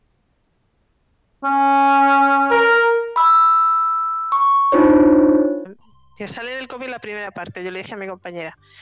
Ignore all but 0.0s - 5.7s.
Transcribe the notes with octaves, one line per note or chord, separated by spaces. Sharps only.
C#4
A#4
B5 E6
C#6
D4 D#4 F4 C5 C#5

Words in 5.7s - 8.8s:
que sale en el cómic la primera parte, yo le dije a mi compañera,